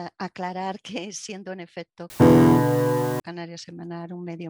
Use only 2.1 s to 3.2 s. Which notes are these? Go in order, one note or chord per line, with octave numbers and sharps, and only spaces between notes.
E2 B2 D3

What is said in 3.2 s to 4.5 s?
Canarias Semanal un medio